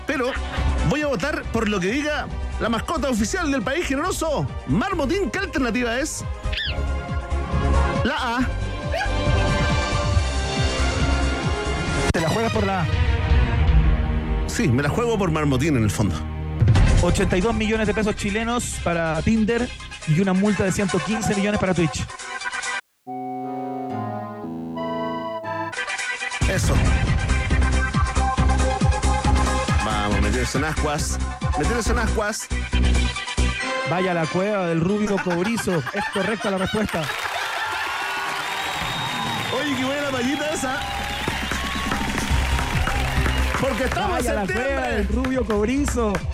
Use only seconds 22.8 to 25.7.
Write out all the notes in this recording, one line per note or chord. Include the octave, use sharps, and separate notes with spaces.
C3 F#5
C#3
A2 G#3 F5
E2
A3 E5 B5
G#2 E3 E4 A5